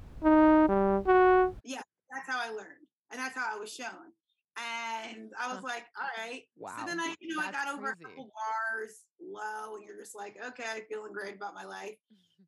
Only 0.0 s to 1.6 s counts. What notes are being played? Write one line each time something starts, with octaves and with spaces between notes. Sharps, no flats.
D#4
G3
F#4